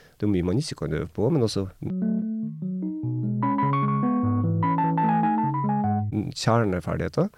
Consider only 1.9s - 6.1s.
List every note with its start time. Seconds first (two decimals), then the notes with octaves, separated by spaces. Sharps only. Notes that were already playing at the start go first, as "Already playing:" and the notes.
Already playing: F#3
2.02 A3
2.22 A3
2.43 D#3
2.62 F#3
2.83 D#4
3.03 B2
3.23 G#3
3.43 C#4 B5
3.58 C#3 B5
3.73 C#6
3.82 G#3
3.88 C#6
4.03 B3
4.23 G#2
4.44 E3
4.63 C#4 B5
4.78 A5
4.83 E3
4.98 A5
5.03 A3
5.09 G#5
5.23 D#4 G#5
5.38 A5
5.43 C#3
5.54 B5
5.64 G#3
5.69 G#5
5.84 G#2 F#5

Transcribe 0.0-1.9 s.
Det er mye man ikke kan øve på, men også